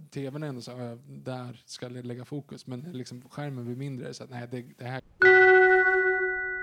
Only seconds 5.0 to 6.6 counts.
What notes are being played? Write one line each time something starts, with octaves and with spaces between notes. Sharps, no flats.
F#4 F#6 B6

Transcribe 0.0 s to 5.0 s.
tvn ändå så här, där ska jag lägga fokus. Men liksom, skärmen blir mindre så att nej det, det här